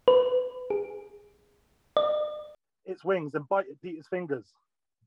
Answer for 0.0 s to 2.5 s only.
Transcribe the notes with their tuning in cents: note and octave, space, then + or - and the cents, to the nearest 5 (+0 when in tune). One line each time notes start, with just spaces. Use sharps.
B4 +30
G#4 -20
D5 +45